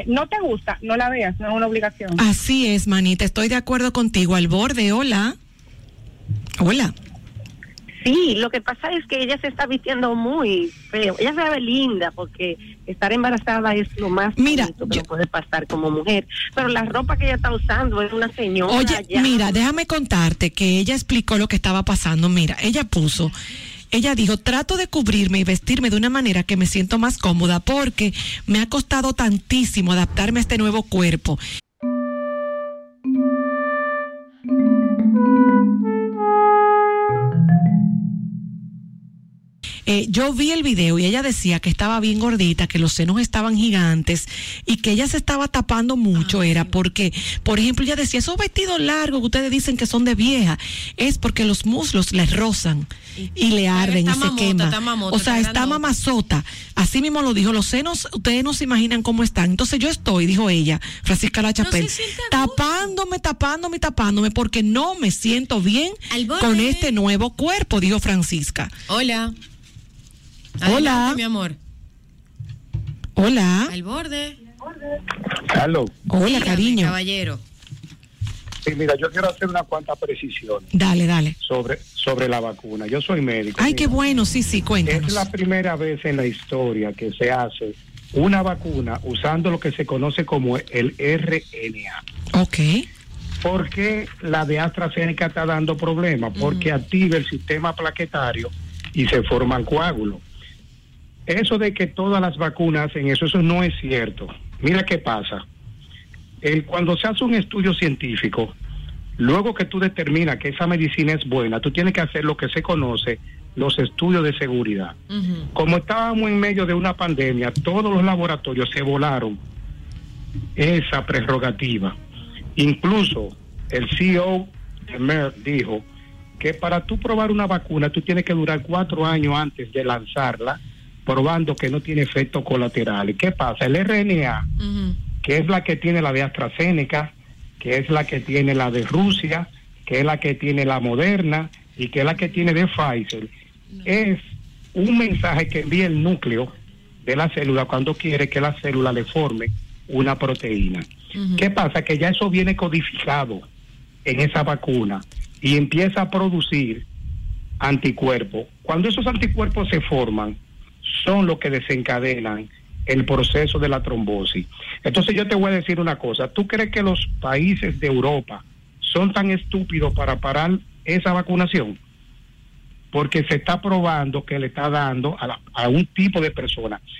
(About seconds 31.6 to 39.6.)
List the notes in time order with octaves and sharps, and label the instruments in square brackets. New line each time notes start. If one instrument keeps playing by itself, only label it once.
[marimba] B3 [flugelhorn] D5
[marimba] C4
[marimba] B3 [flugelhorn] D5
[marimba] B3
[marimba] C4 [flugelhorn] D5
[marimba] A3
B3
G#3
A3
[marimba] B3 [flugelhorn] B4
[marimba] C4
B3
G#3
[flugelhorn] A4
G#4
[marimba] B2
C3
E3
F3
G#3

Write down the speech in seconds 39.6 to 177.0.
Eh, yo vi el video y ella decía que estaba bien gordita, que los senos estaban gigantes y que ella se estaba tapando mucho. Era porque, por ejemplo, ella decía, esos vestidos largos que ustedes dicen que son de vieja, es porque los muslos le rozan y le arden y se mamota, mamota, o sea, está mamazota. Así mismo lo dijo. Los senos, ustedes no se imaginan cómo están. Entonces yo estoy, dijo ella, Francisca La Chapelle, tapándome, tapándome, tapándome, porque no me siento bien con este nuevo cuerpo, dijo Francisca. Hola. Hola. Adelante, mi amor. Hola. Al borde. Carlos. Hola, Dígame, cariño. Caballero. Sí, mira, yo quiero hacer unas cuantas precisiones Dale, dale. sobre, sobre la vacuna. Yo soy médico. Ay, mira. qué bueno, sí, sí, Es cuéntanos. la primera vez en la historia que se hace una vacuna usando lo que se conoce como el RNA. Ok. ¿Por qué la de AstraZeneca está dando problemas? Porque activa el sistema plaquetario y se forman coágulos. Eso de que todas las vacunas hacen eso, eso no es cierto. Mira qué pasa. El, cuando se hace un estudio científico, luego que tú determinas que esa medicina es buena, tú tienes que hacer lo que se conoce los estudios de seguridad. Como estábamos en medio de una pandemia, todos los laboratorios se volaron esa prerrogativa. Incluso el CEO de Merck dijo que para tú probar una vacuna, tú tienes que durar cuatro años antes de lanzarla, probando que no tiene efectos colaterales. ¿Qué pasa? El RNA, que es la que tiene la de AstraZeneca, que es la que tiene la de Rusia, que es la que tiene la Moderna y que es la que tiene de Pfizer, es un mensaje que envía el núcleo de la célula cuando quiere que la célula le forme una proteína. ¿Qué pasa? Que ya eso viene codificado en esa vacuna y empieza a producir anticuerpos. Cuando esos anticuerpos se forman, son los que desencadenan el proceso de la trombosis. Entonces yo te voy a decir una cosa, ¿tú crees que los países de Europa son tan estúpidos para parar esa vacunación? Porque se está probando que le está dando a, la- a un tipo de persona.